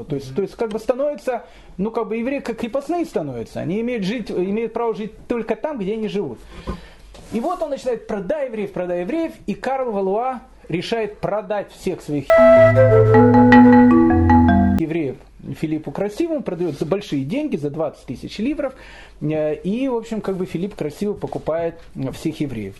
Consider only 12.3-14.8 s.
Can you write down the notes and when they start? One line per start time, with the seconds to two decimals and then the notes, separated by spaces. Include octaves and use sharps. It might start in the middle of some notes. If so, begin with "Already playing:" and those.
Already playing: E5
12.38 B3
12.57 A2
12.76 A2 C5
12.90 A4
12.96 A2
13.05 A4
13.14 B3
13.20 B4
13.34 B3 B4
13.52 B3
13.62 B4
13.73 B3
13.91 E4
14.10 F2
14.30 B3
14.49 G3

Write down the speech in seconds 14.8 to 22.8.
евреев Филиппу Красивому, продает за большие деньги, за 20 тысяч ливров, э, и, в общем, как бы Филипп Красиво покупает всех евреев.